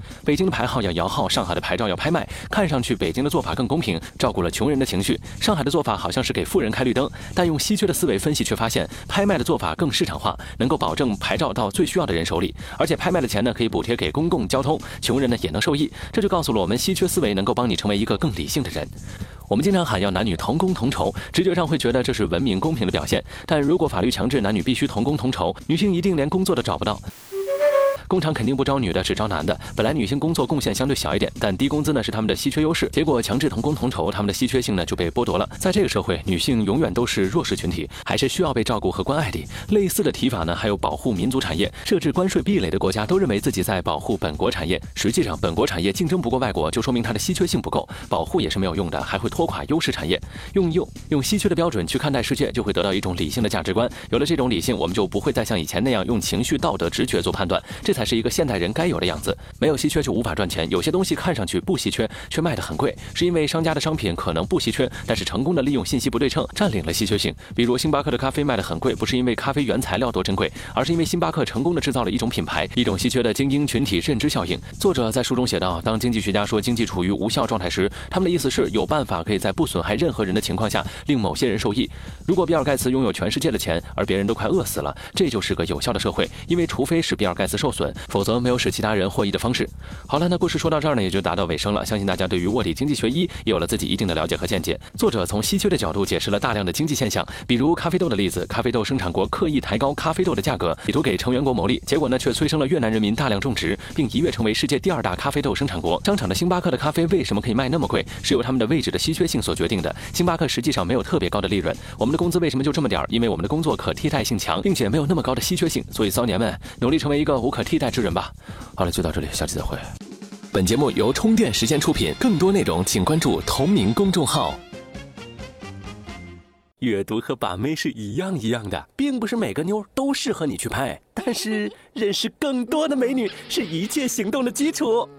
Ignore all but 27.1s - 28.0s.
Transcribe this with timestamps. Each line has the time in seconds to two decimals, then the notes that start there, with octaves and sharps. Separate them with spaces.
27.32 G4
27.47 C#5
27.59 D5
27.72 C#5